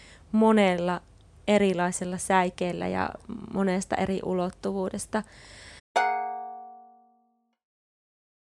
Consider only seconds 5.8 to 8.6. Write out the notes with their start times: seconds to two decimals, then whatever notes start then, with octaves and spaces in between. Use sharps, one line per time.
5.96 A#3 G#4 F#5